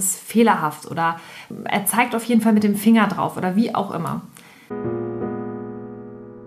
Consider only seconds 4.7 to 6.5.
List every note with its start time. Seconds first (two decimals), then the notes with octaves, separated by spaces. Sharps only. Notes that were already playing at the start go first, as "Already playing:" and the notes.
Already playing: A#2 G#3 B3
4.84 A#2
5.21 G#3 B3